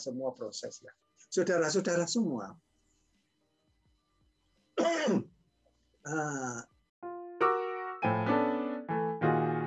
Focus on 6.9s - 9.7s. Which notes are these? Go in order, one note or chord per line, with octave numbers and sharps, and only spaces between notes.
F4
F#4 A#4 F#5 C#6 D6 E6
A2 F3 A4 G5 G#5 D#7
B3 C#4 D4 A4
E3 A3
A#2 D#3 F4 F#4 G#4